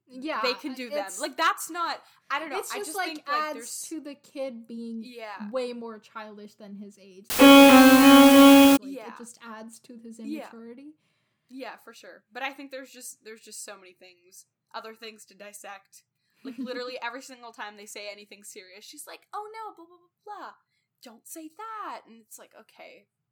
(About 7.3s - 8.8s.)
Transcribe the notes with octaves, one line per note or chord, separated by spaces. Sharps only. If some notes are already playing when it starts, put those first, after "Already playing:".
C#4
C4
C#4
C#4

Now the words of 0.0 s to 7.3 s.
yeah, they can do them. Like that's not. I don't know. it's I just, just like think like adds there's. to the kid being yeah, way more childish than his age.